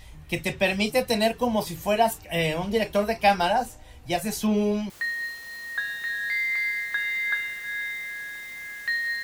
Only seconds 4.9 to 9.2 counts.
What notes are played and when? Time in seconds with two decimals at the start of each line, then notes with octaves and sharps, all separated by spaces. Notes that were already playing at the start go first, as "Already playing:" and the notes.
5.01 A#6
5.78 G#6
6.04 A#6
6.30 C7
6.55 C7
6.94 G#6
7.32 G#6
8.88 A#6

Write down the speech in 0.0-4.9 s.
que te permite tener como si fueras eh, un director de cámaras y haces zoom